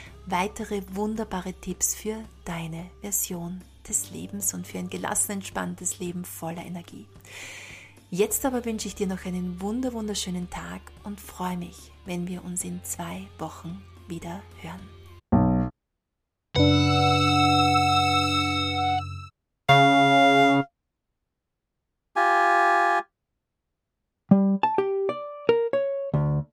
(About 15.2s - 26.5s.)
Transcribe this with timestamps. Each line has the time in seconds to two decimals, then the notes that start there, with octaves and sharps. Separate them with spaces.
15.32 B1
16.56 F#2 C#3 D4 B4 F#5 E6
19.69 C#3 F5
22.16 F4 G4 G#5
24.31 G3
24.63 A5
24.78 G4
25.09 D5
25.49 A#4
25.73 C#5
26.14 D2